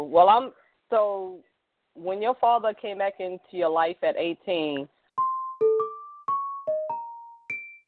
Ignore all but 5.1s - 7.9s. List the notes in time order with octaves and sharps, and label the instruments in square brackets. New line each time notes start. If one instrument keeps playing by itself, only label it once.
[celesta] C6
A4
D6
C#6
D#5
A#5
D7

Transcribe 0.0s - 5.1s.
Well, I'm so when your father came back into your life at 18,